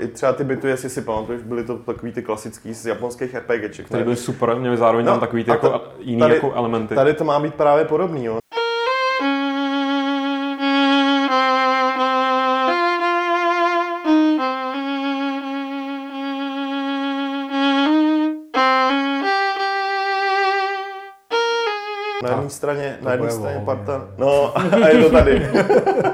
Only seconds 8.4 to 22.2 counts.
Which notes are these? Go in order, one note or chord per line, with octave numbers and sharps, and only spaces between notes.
A#4
C5
C#4
C#4
C4
C4
F4
F4
D#4
C4
C#4
C#4
C#4
C#4
D#4
C4
C#4
G4
G4
A#4
G#4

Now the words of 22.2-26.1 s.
Na jedné straně, na jedné straně parta, no a je to tady.